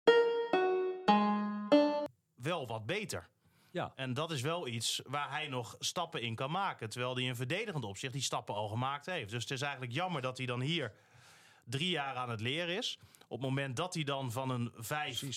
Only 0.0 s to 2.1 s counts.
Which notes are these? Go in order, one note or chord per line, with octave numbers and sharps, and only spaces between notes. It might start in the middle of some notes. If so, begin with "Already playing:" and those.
A#4
F#4
G#3
D4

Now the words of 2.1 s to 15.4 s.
wel wat beter. Ja. En dat is wel iets waar hij nog stappen in kan maken. Terwijl hij in verdedigend opzicht die stappen al gemaakt heeft. Dus het is eigenlijk jammer dat hij dan hier drie jaar aan het leren is. Op het moment dat hij dan van een vijf Precies.